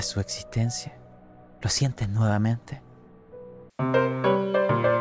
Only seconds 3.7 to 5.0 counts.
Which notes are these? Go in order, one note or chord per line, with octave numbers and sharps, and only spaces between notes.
C3
A#4 C5
G3 B4 C#5
C5 D5
A#2
C5 D5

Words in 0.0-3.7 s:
su existencia. Lo sientes nuevamente